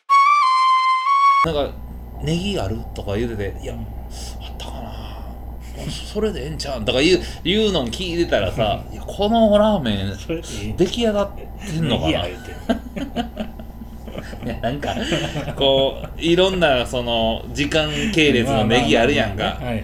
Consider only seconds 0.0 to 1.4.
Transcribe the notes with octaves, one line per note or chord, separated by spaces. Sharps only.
C#6
D6
C6
C#6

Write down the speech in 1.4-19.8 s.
なんか「ネギある?」とか言うてて「いやうん。あったかなそれでええんちゃうん?」とか言う言うの聞いてたらさ「いやこのラーメン出来上がってんのかな?」いや なんかこういろんなその時間系列のネギあるやんか。